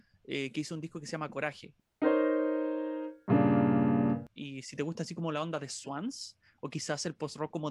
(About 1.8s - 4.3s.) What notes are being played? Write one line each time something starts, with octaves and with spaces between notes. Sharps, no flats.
D#4 A#4 C5 C#5
G2 A#2 C#3 A#3 D4